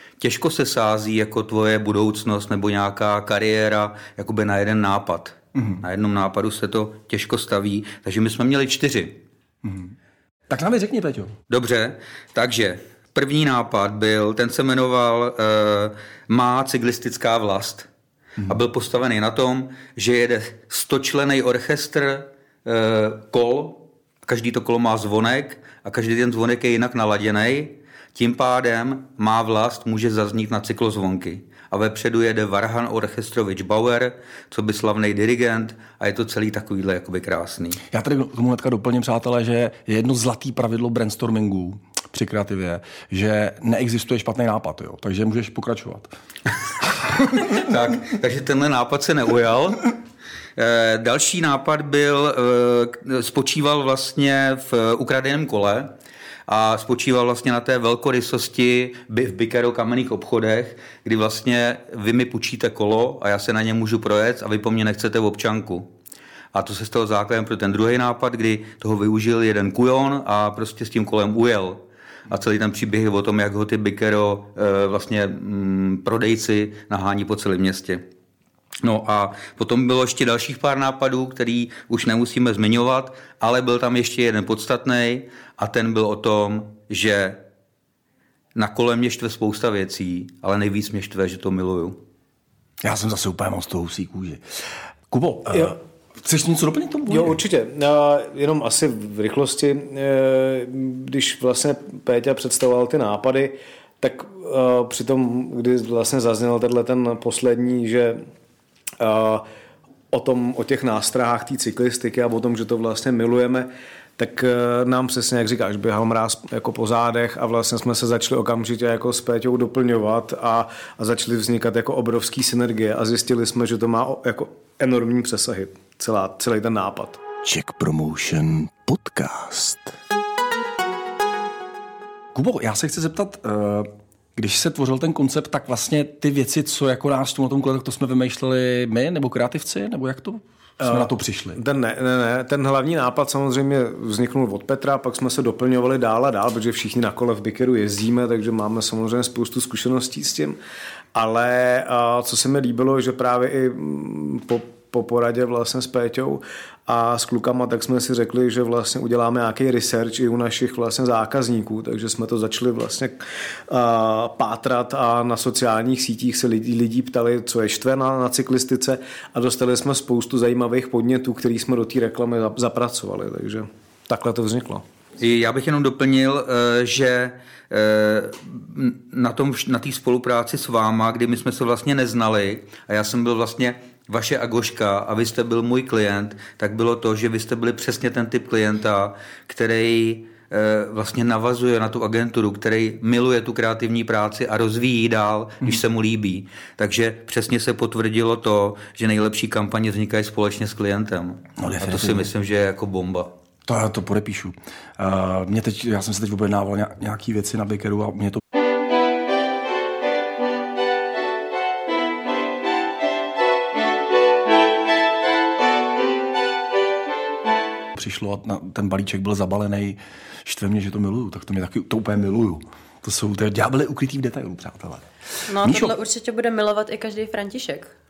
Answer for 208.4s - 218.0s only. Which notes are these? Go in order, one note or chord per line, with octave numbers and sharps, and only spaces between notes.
B3 D4 G4
B3 E4 B4
C4 G4 D5 G5
F#4 A4 C5
B3 D4 G4 B4 D5
B3 D4 G4 D5
G4 B4 F#5 A5
D4 F#4 A4 E5 A5
F#4 A4 C5 F#5
B3 E4 A4 E5
B3 D4 G4 C5 E5
E4 G4 C5 F#5 A5
D4 G4 C5 E5
F#4 B4 E5 A5
A3 D4 F#4 A4 E5
F#4 B4 D5 A5
A3 E4 A4 E5 G5
E4 A4 E5 A5
E4 A4 C5 F#5 A5
B3 F#4 A4 D5 A5
C4 G4 B4
G4 B4 F#5 A5
G4 B4 D5
D4 A4 C5
A3 E4 B4 F#5 A5